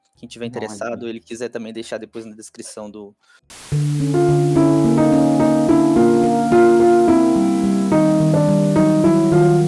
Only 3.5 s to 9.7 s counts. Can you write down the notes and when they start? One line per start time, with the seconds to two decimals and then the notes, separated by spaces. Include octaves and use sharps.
3.72 D3
4.00 C#4
4.14 F4
4.29 D3
4.55 C#4 E4
4.84 A#3
4.97 D#4
5.12 C#4
5.40 A#3 D#4
5.69 D4 E4
5.96 A#3 F4
6.24 A#4
6.52 A#3 F4
6.80 F4 A#4
7.08 C4 E4
7.36 G3
7.64 G3
7.92 D#3 D#4
8.20 D#3
8.34 D4
8.48 G3
8.76 F#3 D#4
9.04 F#3 E4
9.32 D#3 F4